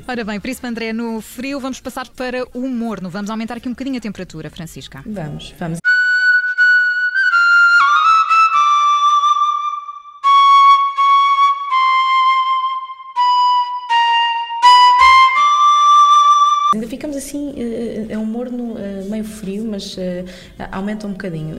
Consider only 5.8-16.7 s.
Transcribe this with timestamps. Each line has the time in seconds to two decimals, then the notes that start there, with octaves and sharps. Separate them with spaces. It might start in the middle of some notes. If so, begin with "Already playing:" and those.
5.85 F#6
6.58 F#6
7.14 G6
7.23 F#6
7.32 F6
7.80 C#6
7.88 D6
7.96 D#6
8.05 E6
8.29 E6
8.53 D6
10.24 C#6
10.97 C#6
11.71 C6
13.16 B5
13.90 A#5
14.63 B5
14.99 C6
15.36 D6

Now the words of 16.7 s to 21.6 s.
Ainda ficamos assim, eh, é um morno eh, meio frio, mas aumenta um bocadinho.